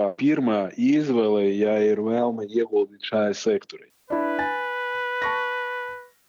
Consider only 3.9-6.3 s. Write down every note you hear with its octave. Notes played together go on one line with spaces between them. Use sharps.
D4 E4 B4
G#5 A6
A5 C#6 A#6